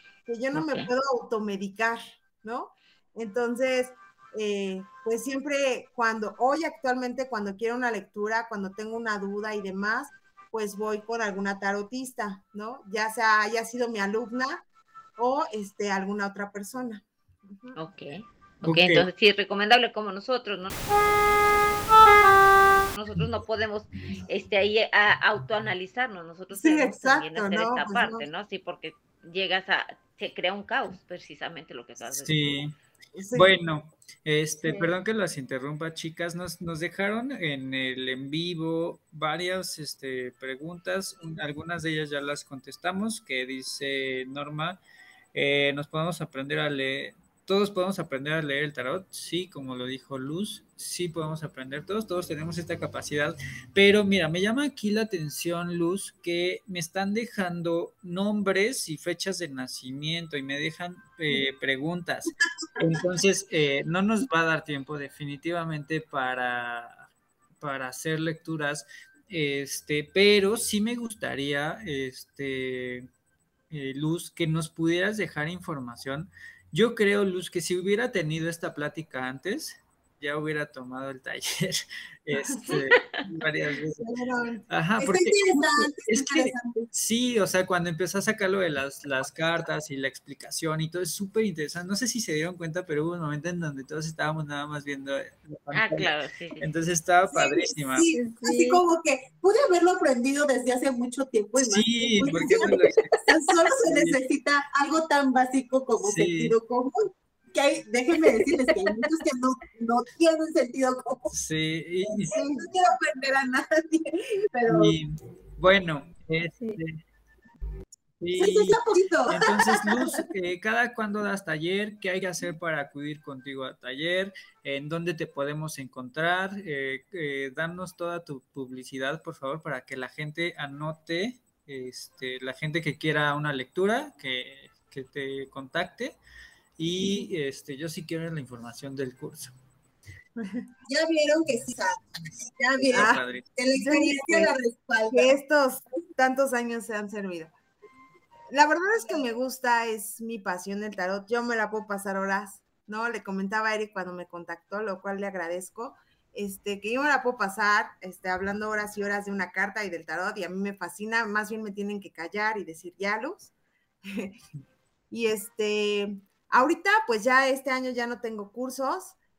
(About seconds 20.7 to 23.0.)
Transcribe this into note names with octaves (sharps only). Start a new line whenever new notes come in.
G#4
A4
G#4
G4